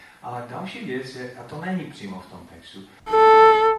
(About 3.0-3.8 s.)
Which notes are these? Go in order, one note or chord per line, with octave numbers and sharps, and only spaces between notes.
A4